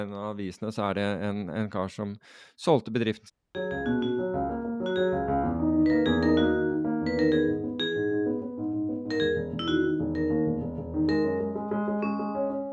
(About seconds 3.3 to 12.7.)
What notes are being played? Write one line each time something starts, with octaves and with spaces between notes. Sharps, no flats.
F#3 G#4
C#2 G#4
B2 F#4
B2 F#4
F#3
C#2
A#3
A#3
F#3
F#4
F#3 G#4
C#2
C#2
E2
D#4
D#3
B4
A#3 A#4
E2 G#4
D#4 A#4
A#3 F#4
D#3
D#3
A#3
E2
B4
D#3 A#4
B3 G#4
G#2
B3
E3 G#4
G#2
G#2
B3
B3
G#2
G#2
B3
G#2
A#4
E1 G#4
E1
E1
E4
D#3 F#4
D#3
E1
D#3 A#4
D#2
E1
E1
E1
D#3
G#3 A#4
F#2
G#3
G#3
G#3
G#3
G#3 C#4
G#3
C#4
C#4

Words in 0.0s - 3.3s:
en av avisene så er det en, en kar som solgte bedriften